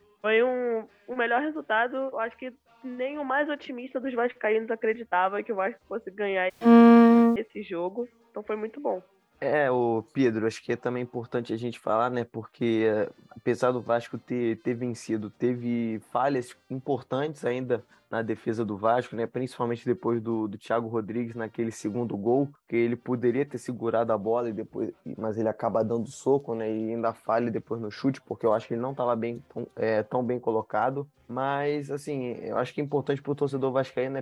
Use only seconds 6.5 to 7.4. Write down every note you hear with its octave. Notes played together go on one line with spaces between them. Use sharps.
A#3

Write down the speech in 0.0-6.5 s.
foi um, um melhor resultado. Eu acho que nem o mais otimista dos vascaínos acreditava que o Vasco fosse ganhar